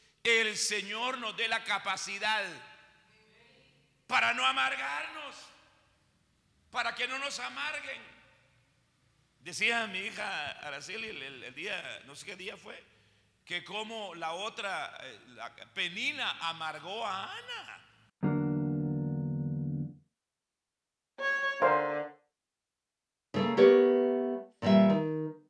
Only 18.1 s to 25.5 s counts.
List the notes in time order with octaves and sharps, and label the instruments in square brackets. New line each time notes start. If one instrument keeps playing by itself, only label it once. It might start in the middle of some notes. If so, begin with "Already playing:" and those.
[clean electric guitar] E2 D3 F#3 A#3 D4
[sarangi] C#5
[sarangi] D3 [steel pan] A#4 C5 F5
[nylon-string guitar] C#3 A3 A#3
A3 B3 G4 A#4 C#5
A#2 E3 G3 F4 E5
D#3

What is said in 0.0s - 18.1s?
el Señor nos dé la capacidad para no amargarnos, para que no nos amarguen. Decía mi hija Araceli el, día, no sé qué día fue, que como la otra, eh, Penina amargó a Ana.